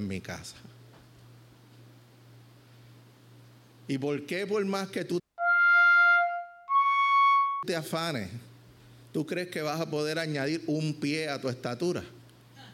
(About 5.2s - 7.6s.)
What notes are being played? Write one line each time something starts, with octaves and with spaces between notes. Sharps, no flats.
F5
C#6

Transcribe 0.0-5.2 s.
en mi casa. ¿Y por qué por más que tú